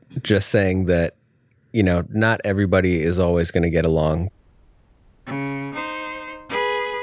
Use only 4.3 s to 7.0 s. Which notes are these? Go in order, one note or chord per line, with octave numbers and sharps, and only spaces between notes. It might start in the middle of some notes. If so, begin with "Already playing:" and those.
C#3
D#4 C5
G#4 B4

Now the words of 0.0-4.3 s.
just saying that you know not everybody is always going to get along.